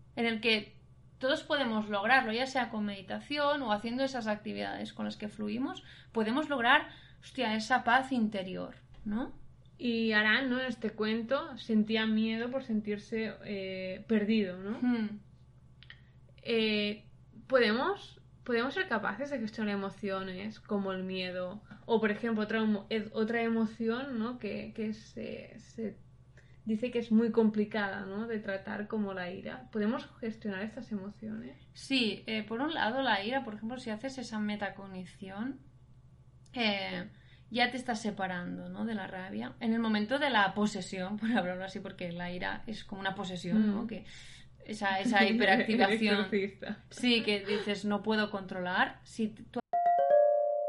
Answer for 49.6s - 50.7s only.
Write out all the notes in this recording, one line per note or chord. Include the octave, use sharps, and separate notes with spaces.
F5
F5
C#5
D5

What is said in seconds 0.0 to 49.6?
en el que todos podemos lograrlo, ya sea con meditación o haciendo esas actividades con las que fluimos, podemos lograr, hostia, esa paz interior, ¿no? Y Aran, ¿no? En este cuento sentía miedo por sentirse eh, perdido, ¿no? Hmm. Eh, ¿podemos, ¿Podemos ser capaces de gestionar emociones como el miedo? O, por ejemplo, otra, otra emoción, ¿no? Que, que se, se dice que es muy complicada, ¿no? De tratar como la ira. ¿Podemos gestionar estas emociones? Sí, eh, por un lado la ira, por ejemplo, si haces esa metacognición, eh, ya te estás separando ¿no? de la rabia. En el momento de la posesión, por hablarlo así, porque la ira es como una posesión, ¿no? Mm. Que esa, esa hiperactivación. Sí, que dices no puedo controlar. Si tú